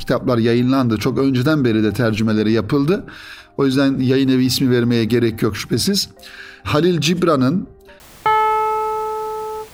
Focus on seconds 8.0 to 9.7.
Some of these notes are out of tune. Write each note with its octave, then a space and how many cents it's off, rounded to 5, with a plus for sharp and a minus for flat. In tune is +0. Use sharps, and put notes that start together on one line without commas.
A4 -25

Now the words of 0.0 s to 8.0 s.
kitaplar yayınlandı. Çok önceden beri de tercümeleri yapıldı. O yüzden yayın evi ismi vermeye gerek yok şüphesiz. Halil Cibran'ın